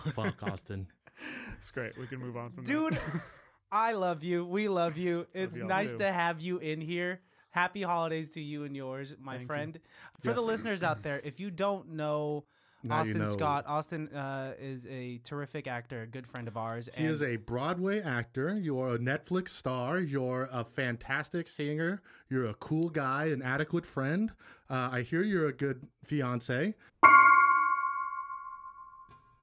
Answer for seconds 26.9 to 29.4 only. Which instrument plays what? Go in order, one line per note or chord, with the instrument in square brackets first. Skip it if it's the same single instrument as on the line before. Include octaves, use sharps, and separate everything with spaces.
[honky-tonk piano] C6 C#6 F6 C7 C#7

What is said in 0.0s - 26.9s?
Oh fuck, Austin. It's great. We can move on from dude i love you we love you it's y'all nice too. to have you in here happy holidays to you and yours my friend for the listeners out there if you don't know Now you austin know. scott austin uh, is a terrific actor a good friend of ours He is a Broadway actor. You're a Netflix star. You're a fantastic singer. You're a cool guy, an adequate friend. Uh, I hear you're a good fiance,